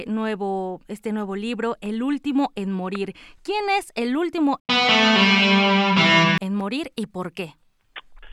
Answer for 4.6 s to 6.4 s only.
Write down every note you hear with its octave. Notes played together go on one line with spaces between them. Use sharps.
B3
A3
G3
E3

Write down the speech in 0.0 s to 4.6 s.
nuevo, este nuevo libro, El último en morir. ¿Quién es el último